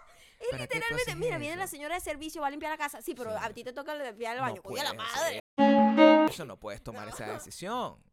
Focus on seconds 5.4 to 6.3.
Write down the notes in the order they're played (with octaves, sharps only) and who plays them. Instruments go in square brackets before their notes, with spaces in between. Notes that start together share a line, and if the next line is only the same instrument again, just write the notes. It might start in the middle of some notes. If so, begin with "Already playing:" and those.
[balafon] A3 [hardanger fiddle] C#4
[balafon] A3
[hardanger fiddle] D#4 [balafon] C#5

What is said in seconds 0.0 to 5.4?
Es ¿Para qué tú literalmente, mira, viene la señora de servicio, va a limpiar la casa. Sí, pero Sí. a ti te toca limpiar el baño. No la madre.